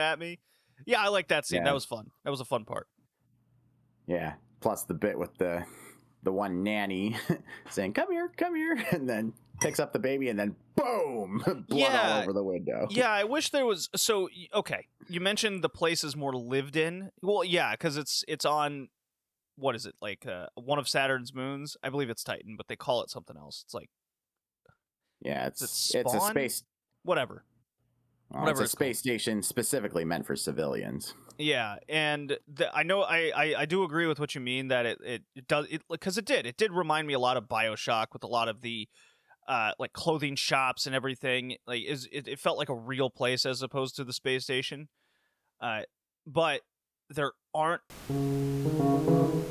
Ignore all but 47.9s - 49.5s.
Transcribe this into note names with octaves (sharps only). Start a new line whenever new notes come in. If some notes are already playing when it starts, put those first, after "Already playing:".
C#3
D#3
C#3
D#3
C#3 E3
D#3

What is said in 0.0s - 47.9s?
at me. Yeah, I like that scene. Yeah. That was fun. That was a fun part. yeah plus the bit with the the one nanny saying come here come here and then picks up the baby, and then boom, blood Yeah. all over the window. yeah, I wish there was. So okay, you mentioned the place is more lived in. Well, yeah, because it's it's on what is it like uh, one of Saturn's moons? I believe it's Titan, but they call it something else. It's like Yeah, it's Is it it's a space. whatever. well, Whatever it's it's a space station specifically meant for civilians. Yeah, and the, I know I, I I do agree with what you mean that it it, it does it because it did it did remind me a lot of Bioshock with a lot of the uh like clothing shops and everything like is it, it felt like a real place as opposed to the space station, uh but there aren't